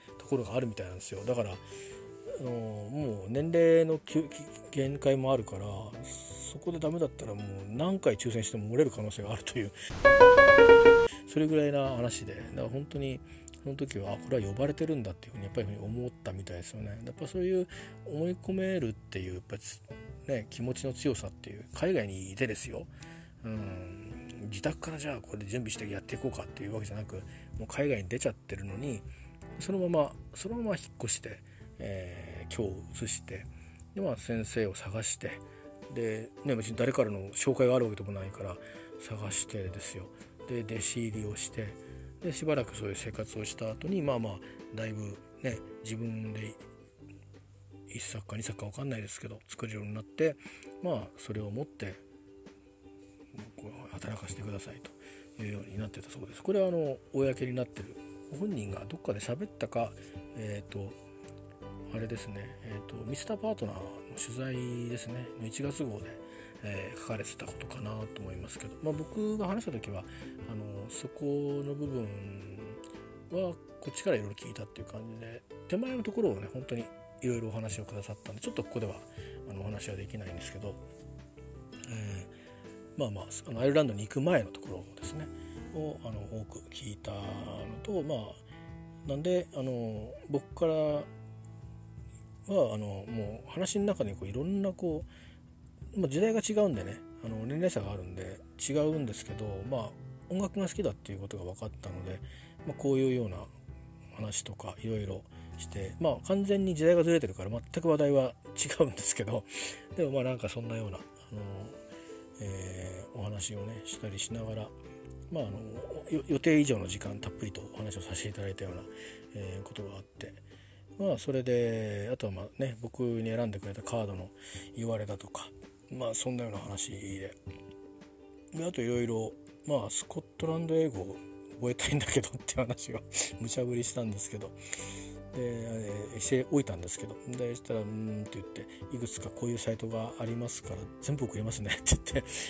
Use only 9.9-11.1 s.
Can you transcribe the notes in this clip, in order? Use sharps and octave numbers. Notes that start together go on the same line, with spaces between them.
C#5
B4
C#5
C#5
A#4
A#4
A#4